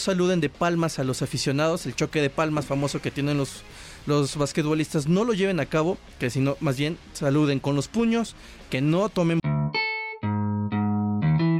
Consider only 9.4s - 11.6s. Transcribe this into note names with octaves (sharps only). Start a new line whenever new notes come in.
D2
A4
G#2
G#2
D#2
E3